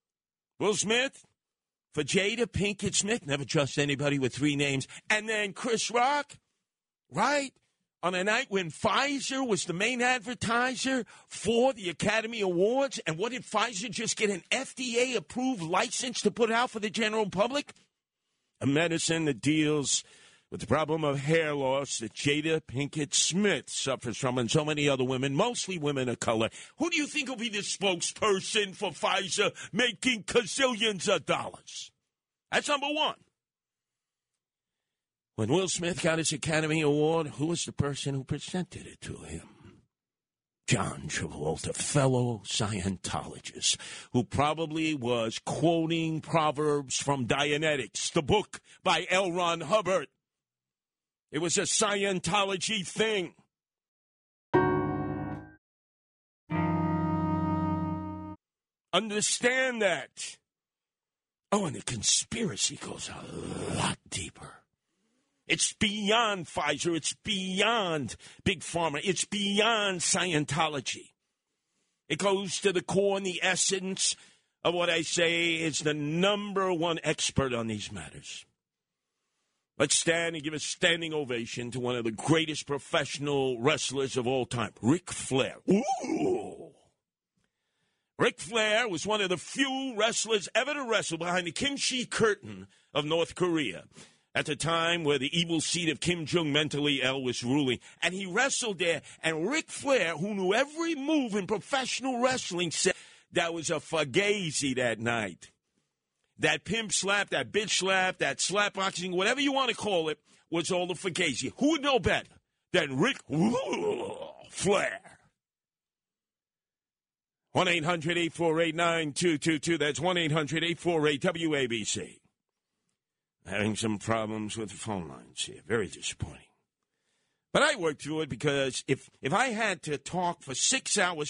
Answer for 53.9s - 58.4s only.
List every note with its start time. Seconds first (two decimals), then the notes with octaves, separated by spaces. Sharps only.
54.54 G#1 D2 F#4 A#5 G6
56.51 F#2 E3 F3 D#4